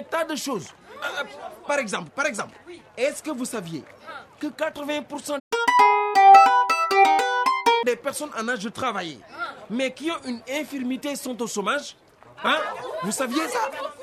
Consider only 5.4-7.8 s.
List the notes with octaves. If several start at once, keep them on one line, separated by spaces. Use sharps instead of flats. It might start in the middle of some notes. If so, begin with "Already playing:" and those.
A#4
B5
G#4
G4
E5
B4
E5
G4
D#4
B4
C6
A#4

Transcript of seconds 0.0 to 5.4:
tas de choses. Euh, par exemple, par exemple, est-ce que vous saviez que 80%